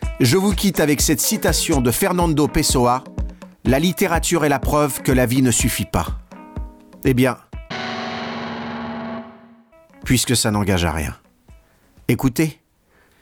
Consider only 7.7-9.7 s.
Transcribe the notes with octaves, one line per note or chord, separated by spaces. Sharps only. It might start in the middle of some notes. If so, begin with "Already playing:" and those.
A3 A#3 F#4 G4